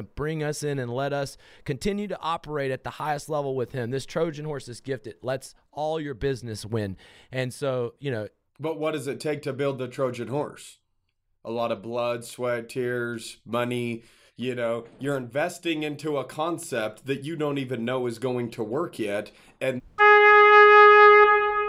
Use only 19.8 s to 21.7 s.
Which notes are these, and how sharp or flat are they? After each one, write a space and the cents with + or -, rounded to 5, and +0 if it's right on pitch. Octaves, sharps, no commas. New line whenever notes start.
G#4 +10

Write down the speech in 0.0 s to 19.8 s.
to bring us in and let us continue to operate at the highest level with him. This Trojan horse is gifted. Let's all your business win. And so, you know, But what does it take to build the Trojan horse? A lot of blood, sweat, tears, money. You know, you're investing into a concept that you don't even know is going to work yet. And